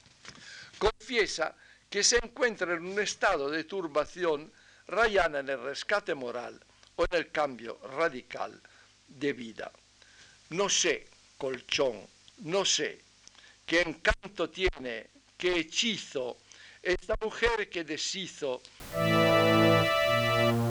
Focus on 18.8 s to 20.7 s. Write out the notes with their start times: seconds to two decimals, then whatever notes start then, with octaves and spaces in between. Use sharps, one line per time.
18.92 A2 E3 D5 E5
20.05 A#2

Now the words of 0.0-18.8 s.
confiesa que se encuentra en un estado de turbación rayana en el rescate moral o en el cambio radical de vida. No sé, colchón, no sé qué encanto tiene, qué hechizo esta mujer que deshizo